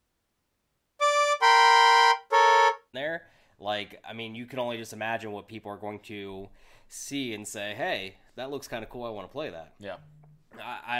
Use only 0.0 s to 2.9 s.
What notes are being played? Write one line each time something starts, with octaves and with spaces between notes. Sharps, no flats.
D5 D6
A#4 G5 B5 C6
A4 A#4 C#5